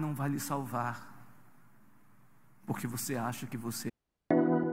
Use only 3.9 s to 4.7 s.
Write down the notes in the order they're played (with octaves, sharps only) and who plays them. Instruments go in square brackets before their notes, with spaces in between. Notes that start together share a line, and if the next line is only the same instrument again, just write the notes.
[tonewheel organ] E3 B3 [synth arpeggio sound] D4 E4 F#4